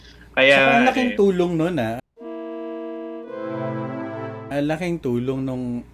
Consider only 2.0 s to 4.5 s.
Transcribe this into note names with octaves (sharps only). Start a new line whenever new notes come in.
A#3 E4
A2 C3 E4 B4 C5
A4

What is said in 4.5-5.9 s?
Ang laking tulong nung,